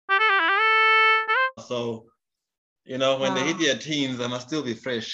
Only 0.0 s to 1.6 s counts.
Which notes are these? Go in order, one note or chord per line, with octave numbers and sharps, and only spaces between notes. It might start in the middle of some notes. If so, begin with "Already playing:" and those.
G4
A4
G4
E4
G4
A4
A4
C5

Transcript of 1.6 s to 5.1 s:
So, you know, when wow. they hit their teens, I must still be fresh.